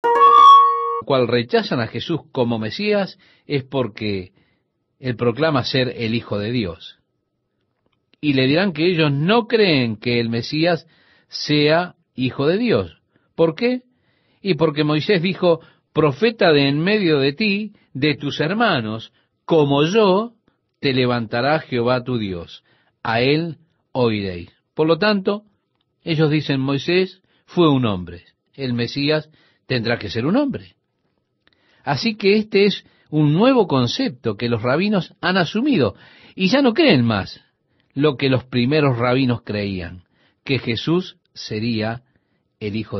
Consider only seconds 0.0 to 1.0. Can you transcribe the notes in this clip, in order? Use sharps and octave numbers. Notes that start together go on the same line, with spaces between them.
A#4
C#5
D6
C#6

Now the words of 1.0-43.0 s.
cual rechazan a Jesús como Mesías es porque él proclama ser el Hijo de Dios. Y le dirán que ellos no creen que el Mesías sea Hijo de Dios. ¿Por qué? Y porque Moisés dijo, profeta de en medio de ti, de tus hermanos, como yo, te levantará Jehová tu Dios. A él oiréis. Por lo tanto, ellos dicen, Moisés fue un hombre. El Mesías tendrá que ser un hombre. Así que este es un nuevo concepto que los rabinos han asumido y ya no creen más lo que los primeros rabinos creían, que Jesús sería el Hijo